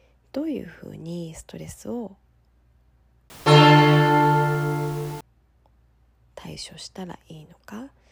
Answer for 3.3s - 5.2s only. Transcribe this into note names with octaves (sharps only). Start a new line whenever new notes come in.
D3 F4 A4